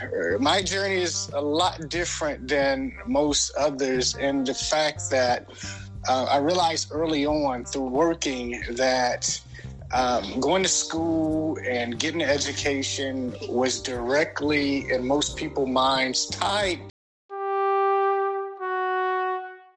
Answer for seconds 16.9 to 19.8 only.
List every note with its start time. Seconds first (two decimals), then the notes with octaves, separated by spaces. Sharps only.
17.32 G4
18.60 F#4